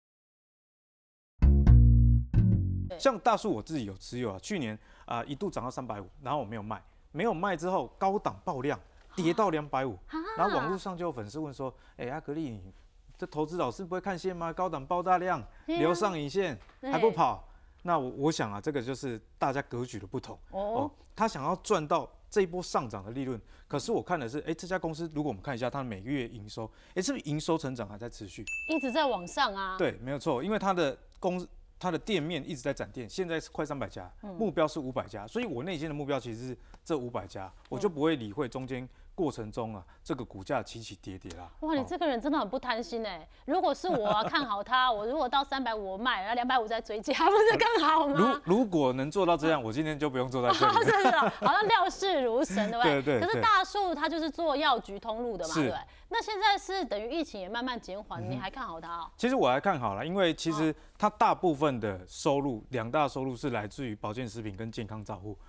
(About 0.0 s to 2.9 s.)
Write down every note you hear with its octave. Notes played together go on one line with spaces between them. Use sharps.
C#2
A#1
A1 F#3
F#1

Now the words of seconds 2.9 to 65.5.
像大树我自己有持有啊，去年啊一度涨到三百五，然后我没有卖，没有卖之后高档爆量，跌到两百五，然后网络上就有粉丝问说，哎，阿格力，你这投资老师不会看线吗？高档爆大量，留上影线还不跑？那我我想啊，这个就是大家格局的不同哦。他想要赚到这一波上涨的利润，可是我看的是，哎，这家公司如果我们看一下它每个月营收，哎，是不是营收成长还在持续？一直在往上啊。对，没有错，因为它的公它的店面一直在展店，现在是快三百家，目标是五百家，所以我内心的目标其实是这五百家，我就不会理会中间过程中啊，这个股价起起跌跌啦。哇，你这个人真的很不贪心哎！如果是我看好它， 我如果到三百五卖，然后两百五再追加， 不是更好吗？如如果能做到这样，我今天就不用坐在这里。真的，好像料事如神，对不对？对对。可是大树它就是做药局通路的嘛，对。那现在是等于疫情也慢慢减缓，你还看好它哦？其实我还看好了，因为其实它大部分的收入，两大收入是来自于保健食品跟健康照护。